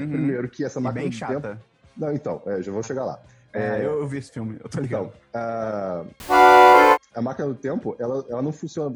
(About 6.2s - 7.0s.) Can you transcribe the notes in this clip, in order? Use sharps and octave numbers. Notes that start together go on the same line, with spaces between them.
D4 F#4 B4 D5 F5
D4 F4 A4 C5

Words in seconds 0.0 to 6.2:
Uhum. Primeiro que essa E máquina bem do chata. tempo... Não, então, é, já vou chegar lá. É, eu, eu vi esse filme, eu tô ligado. Então, a,